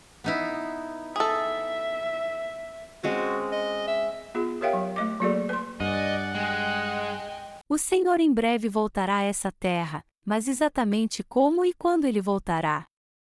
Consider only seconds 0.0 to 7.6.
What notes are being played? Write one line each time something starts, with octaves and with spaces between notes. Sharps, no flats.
B3 D#4 E4
G#4 A4 E5
G#3 C4 C#4 F#4
D#5
E5
B3 F4 G#4
G4 A#4 C#5 E5 F5 G5
F#3
A3 D#5 D6
F#3 A#3 F#4 G#4 A4 D5
B4 C6
G2 D5 D#5 F#5 G#5
G#3 D#5 G5 G#5